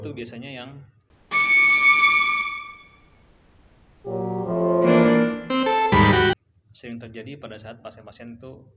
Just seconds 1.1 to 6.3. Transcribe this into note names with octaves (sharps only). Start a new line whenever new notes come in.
D6 C#7
A#2 F#3 G4
F2 A2 F3
E3 A#3 D4
C4
A4
D#2 G#2 G3 B5
F#4 G4